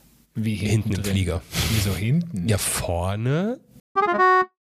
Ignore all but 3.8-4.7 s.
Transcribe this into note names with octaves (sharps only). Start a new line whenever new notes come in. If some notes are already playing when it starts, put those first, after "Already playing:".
G4
G#4
F4
G#3
F#4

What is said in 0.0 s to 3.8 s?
Wie hinten, hinten im Flieger. Wieso hinten? Ja, vorne